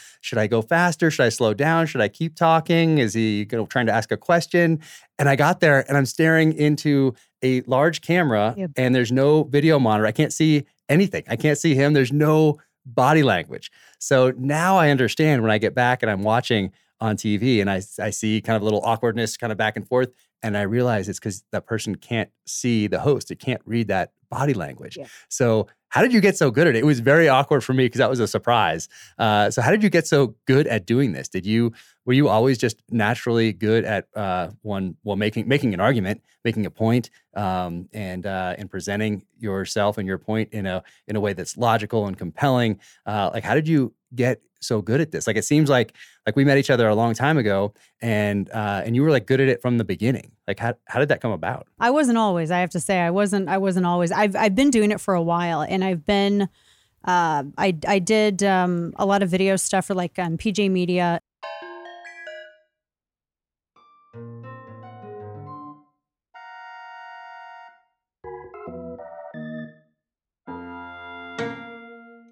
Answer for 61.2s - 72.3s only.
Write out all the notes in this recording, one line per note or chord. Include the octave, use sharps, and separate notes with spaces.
D5 E5 G#5 A#5 C6
F4
F5
G#6 B6 D7
D#5 F#6
D6
A#2
C4
A2
F#5
G#3
G#2
D3
C6
F5 F#5 A#5
D2 F#4 A#4 G#5 B5
F#4 G#4 F5 C6 E6
E2 F3 B3 B4 E5
D5 E5 F#5 A#5
D#3 A#3 D#5 A6
F2 C4 F5
A1 A2 A#3 F#5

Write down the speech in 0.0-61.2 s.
should I go faster? Should I slow down? Should I keep talking? Is he you know, trying to ask a question? And I got there and I'm staring into a large camera yep. and there's no video monitor. I can't see anything. I can't see him. There's no body language. So now I understand when I get back and I'm watching on TV and I, I see kind of a little awkwardness kind of back and forth. And I realize it's because that person can't see the host. It can't read that body language. Yeah. So how did you get so good at it? It was very awkward for me because that was a surprise. Uh, so how did you get so good at doing this? Did you were you always just naturally good at uh, one well making making an argument, making a point, um, and uh, and presenting yourself and your point in a in a way that's logical and compelling? Uh, like how did you get so good at this? Like it seems like like we met each other a long time ago, and uh, and you were like good at it from the beginning. Like how how did that come about? I wasn't always. I have to say, I wasn't. I wasn't always. I've I've been doing it for a while, and I've been. Uh, I I did um, a lot of video stuff for like um, PJ Media